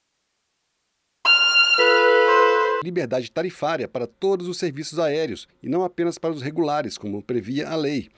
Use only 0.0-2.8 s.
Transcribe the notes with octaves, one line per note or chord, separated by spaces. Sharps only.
F6
F4 A4 B4
C5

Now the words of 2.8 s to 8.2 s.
liberdade tarifária para todos os serviços aéreos e não apenas para os regulares, como previa a lei.